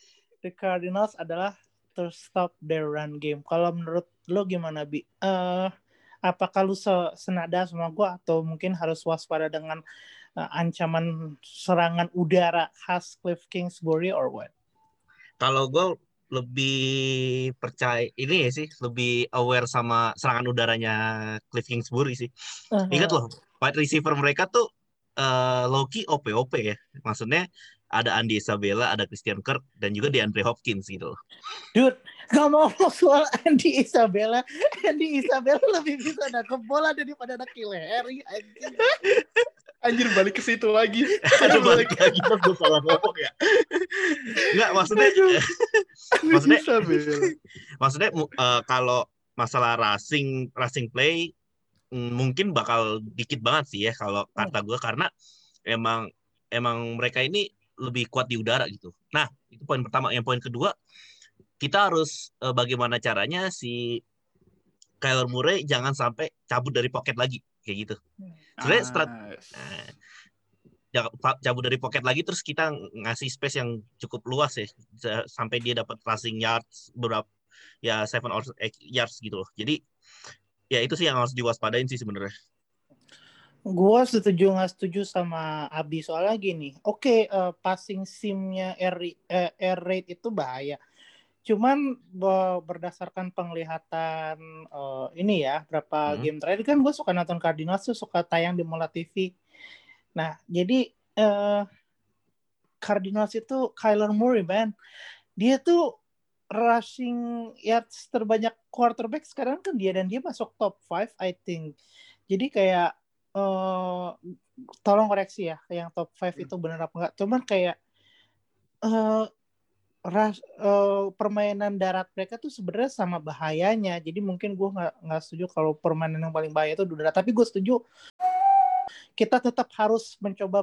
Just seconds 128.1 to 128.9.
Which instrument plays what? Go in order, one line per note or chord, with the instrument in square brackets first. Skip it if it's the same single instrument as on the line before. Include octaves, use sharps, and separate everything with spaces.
[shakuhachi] F#5
G5
F#5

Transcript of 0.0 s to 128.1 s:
The Cardinals adalah to stop their run game. Kalau menurut lo gimana bi? Eh, apakah lu se- senada sama gue atau mungkin harus waspada dengan eh, ancaman serangan udara khas Cliff Kingsbury or what? Kalau gue lebih percaya ini ya sih, lebih aware sama serangan udaranya Cliff Kingsbury sih. Ingat loh, wide receiver mereka tuh eh Loki OP-OP ya. Maksudnya ada Andy Isabella, ada Christian Kirk, dan juga DeAndre Hopkins gitu loh. Dude, ngomong soal Andy Isabella, Andy Isabella lebih bisa nangkep bola daripada Nakil Harry. anjing. Anjir balik ke situ lagi. Aduh, balik lagi pas gue salah ngomong ya. Enggak, maksudnya maksudnya maksudnya eh, kalau masalah racing racing play mm, mungkin bakal dikit banget sih ya kalau kata gue karena emang emang mereka ini lebih kuat di udara gitu. Nah itu poin pertama. Yang poin kedua kita harus eh, bagaimana caranya si Kyler Murray jangan sampai cabut dari pocket lagi kayak gitu. Sebenarnya strat- Nah, pa- cabut dari pocket lagi terus kita ngasih space yang cukup luas ya sa- sampai dia dapat passing yards berapa ya seven or eight yards gitu loh. Jadi ya itu sih yang harus diwaspadain sih sebenarnya. Gua setuju nggak setuju sama Abi soalnya gini. Oke, eh, passing simnya air, eh, air rate itu bahaya. Cuman be- berdasarkan penglihatan eh, ini ya, berapa Hmm. game terakhir kan gue suka nonton Cardinals tuh suka tayang di Mola TV. Nah, jadi eh, Cardinals itu Kyler Murray, man. Dia tuh rushing yards terbanyak quarterback sekarang kan dia dan dia masuk top 5 I think. Jadi kayak eh tolong koreksi ya yang top 5 itu benar apa enggak. Cuman kayak eh ras, eh, permainan darat mereka tuh sebenarnya sama bahayanya. Jadi mungkin gue nggak nggak setuju kalau permainan yang paling bahaya itu udara. Tapi gue setuju